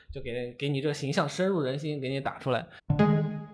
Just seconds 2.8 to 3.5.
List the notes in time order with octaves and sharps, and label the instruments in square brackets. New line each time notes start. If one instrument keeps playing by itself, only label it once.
[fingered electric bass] D3
[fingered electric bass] D#3 [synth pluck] G#3